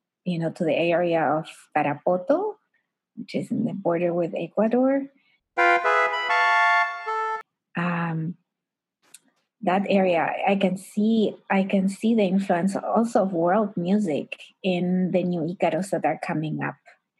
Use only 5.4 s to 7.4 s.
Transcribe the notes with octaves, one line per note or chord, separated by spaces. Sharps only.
F4 B4 F5 G5
G#4 B4 E5
B5
F5 A5 C#6
A4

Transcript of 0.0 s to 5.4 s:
you know, to the area of Tarapoto, which is in the border with Ecuador.